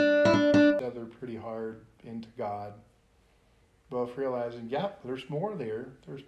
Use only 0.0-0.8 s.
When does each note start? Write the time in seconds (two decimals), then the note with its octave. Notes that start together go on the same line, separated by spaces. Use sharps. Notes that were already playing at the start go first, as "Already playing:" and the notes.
Already playing: D4
0.25 E4
0.34 D4
0.54 D4